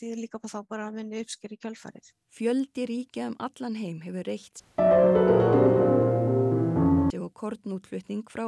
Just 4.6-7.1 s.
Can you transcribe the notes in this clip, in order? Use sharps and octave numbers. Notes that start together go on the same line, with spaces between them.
F#3 D5 E5
C5 D5
F#3
A4 B4
A#2 G#4 A#4
F#4 G#4
G3 C4 D4
C4
A#2
A#2
C3
E3
F2 C#4